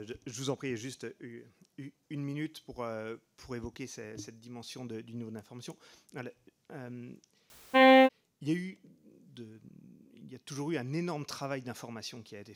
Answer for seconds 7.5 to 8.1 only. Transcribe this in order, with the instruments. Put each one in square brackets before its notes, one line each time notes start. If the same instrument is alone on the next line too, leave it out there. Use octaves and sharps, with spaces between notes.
[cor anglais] C4